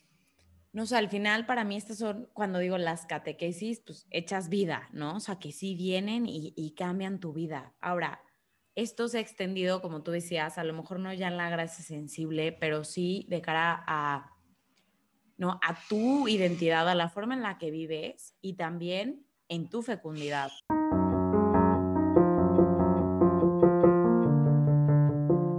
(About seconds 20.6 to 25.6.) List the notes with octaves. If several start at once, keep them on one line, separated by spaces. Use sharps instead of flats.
D#4
F#2
F#2
G#3
F#2
F#2
D#4
F3
F#2
F3
F#2
F#2
F3
F3
F3
F3
A#3
D3
D3
D3
D3
D3
F3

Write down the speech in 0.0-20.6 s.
no sé, al final para mí estas son, cuando digo las catequesis, pues hechas vida, ¿no? O sea, que sí vienen y, y cambian tu vida. Ahora, esto se ha extendido, como tú decías, a lo mejor no ya en la gracia sensible, pero sí de cara a, ¿no? a tu identidad, a la forma en la que vives y también en tu fecundidad,